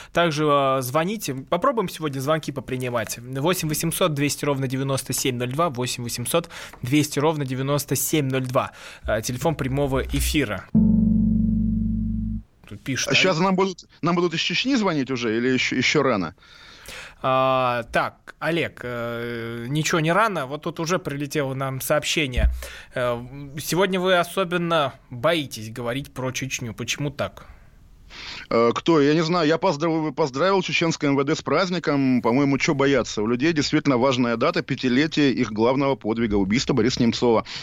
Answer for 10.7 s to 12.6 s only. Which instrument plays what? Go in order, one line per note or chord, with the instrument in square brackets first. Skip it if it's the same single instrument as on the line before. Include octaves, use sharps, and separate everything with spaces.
[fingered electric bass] G#1 F3 G3 A3